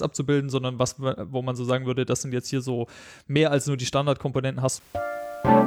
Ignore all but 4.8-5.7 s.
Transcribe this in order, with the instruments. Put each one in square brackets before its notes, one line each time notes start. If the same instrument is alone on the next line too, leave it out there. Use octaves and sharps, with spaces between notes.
[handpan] D5 F5
[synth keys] C3 G3 A3 [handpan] D4 E4 G4 [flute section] C#5 A5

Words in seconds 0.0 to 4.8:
abzubilden, sondern was, wo man so sagen würde, das sind jetzt hier so mehr als nur die Standardkomponenten, hast